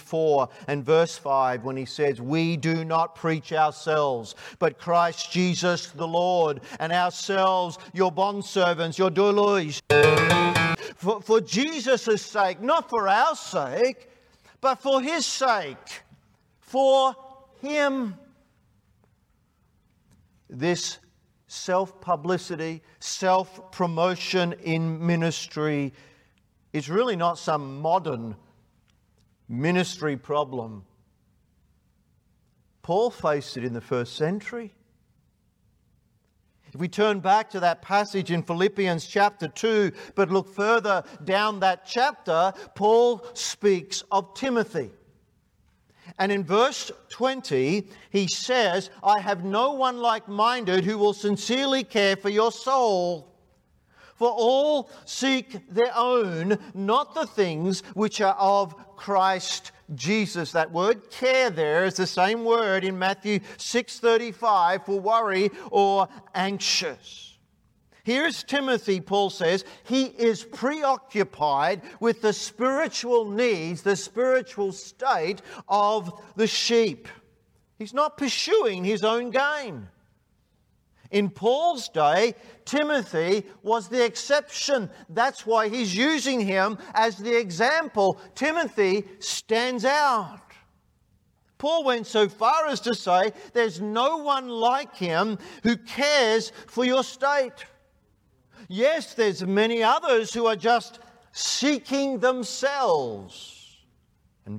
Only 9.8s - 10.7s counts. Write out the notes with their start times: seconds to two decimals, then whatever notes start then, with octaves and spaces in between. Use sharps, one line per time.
9.90 D3
10.03 D#3
10.17 E3
10.30 F3
10.55 E3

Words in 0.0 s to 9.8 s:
4 and verse 5 when he says, We do not preach ourselves, but Christ Jesus the Lord, and ourselves your bondservants, your doulos,